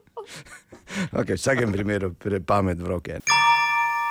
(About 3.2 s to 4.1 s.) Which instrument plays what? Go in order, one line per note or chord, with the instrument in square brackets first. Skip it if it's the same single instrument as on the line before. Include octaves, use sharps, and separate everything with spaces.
[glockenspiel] A#5 D6 A6 D7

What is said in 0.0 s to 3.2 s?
Okay, v vsakem primeru pre- pamet v roke.